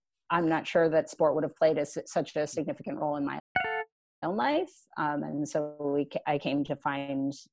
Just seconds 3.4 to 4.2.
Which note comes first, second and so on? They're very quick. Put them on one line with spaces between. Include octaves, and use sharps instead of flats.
F#5 F5 A4